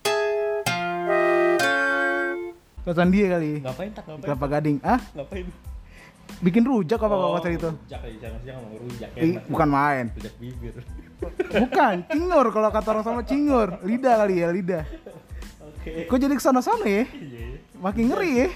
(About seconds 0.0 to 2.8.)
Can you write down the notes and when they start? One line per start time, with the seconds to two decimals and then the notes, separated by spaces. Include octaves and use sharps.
0.05 G#4 E5 A5
0.66 F3 F4
1.06 G4 D#5 E5
1.59 C#4 F4 A4 G6